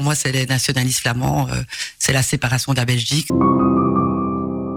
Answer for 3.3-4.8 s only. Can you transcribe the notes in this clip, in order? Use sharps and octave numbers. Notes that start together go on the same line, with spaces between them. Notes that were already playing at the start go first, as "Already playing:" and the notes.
Already playing: F2 C3 E3 G3 C6
G3 C#6
E3 D#6
C3 D6
F2 D6